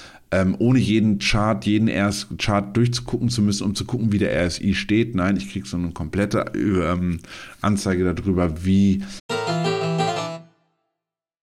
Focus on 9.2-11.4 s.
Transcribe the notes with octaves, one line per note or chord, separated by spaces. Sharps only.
A2 A#4
E3 F4
A2 G4
E3
A2 G4
F4
E3 D4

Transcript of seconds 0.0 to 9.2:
ähm, ohne jeden Chart, jeden erst Chart durchzugucken zu müssen, um zu gucken, wie der RSI steht. Nein, ich kriege so eine komplette ähm, Anzeige darüber, wie